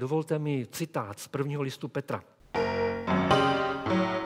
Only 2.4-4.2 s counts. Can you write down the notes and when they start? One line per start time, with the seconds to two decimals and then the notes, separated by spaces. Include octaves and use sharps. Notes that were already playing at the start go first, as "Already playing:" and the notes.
2.55 F#1 A#4
3.07 G#1 F#2
3.31 C#3 G4 D5 D#5 C6 F#7
3.86 A2 F#3